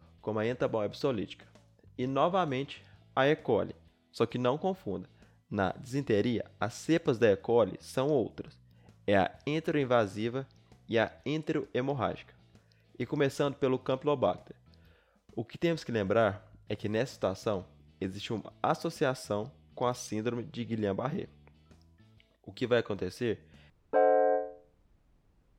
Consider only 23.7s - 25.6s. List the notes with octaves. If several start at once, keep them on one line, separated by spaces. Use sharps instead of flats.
D4 A4 C5 D#5 F#5